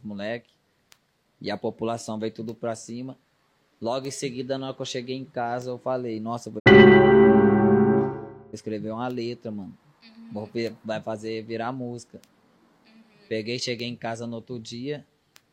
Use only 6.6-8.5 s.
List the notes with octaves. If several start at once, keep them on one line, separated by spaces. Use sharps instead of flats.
C#2 A2 F#4 G4 B6 F#7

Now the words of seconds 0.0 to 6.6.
moleques. E a população veio tudo pra cima. Logo em seguida, na hora que eu cheguei em casa, eu falei, nossa, eu vou